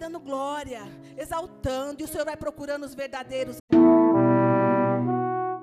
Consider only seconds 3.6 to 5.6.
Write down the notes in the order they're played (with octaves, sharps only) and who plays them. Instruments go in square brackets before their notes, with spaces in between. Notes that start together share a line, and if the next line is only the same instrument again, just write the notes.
[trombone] A3 [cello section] B3 [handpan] E4
[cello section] B2 [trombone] G3
[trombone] F#4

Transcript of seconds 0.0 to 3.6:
dando glória, exaltando, e o Senhor vai procurando os verdadeiros